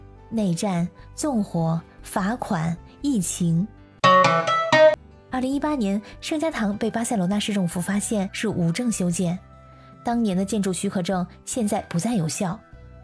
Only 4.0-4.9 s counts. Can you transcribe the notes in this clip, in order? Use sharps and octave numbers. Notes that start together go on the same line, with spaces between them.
F#3
E3
E5
D#4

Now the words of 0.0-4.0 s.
内战、纵火、罚款、疫情。